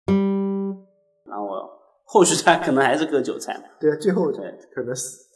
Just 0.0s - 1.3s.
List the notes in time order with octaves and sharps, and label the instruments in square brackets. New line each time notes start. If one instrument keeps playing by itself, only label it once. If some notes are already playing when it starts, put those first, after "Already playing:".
[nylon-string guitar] G3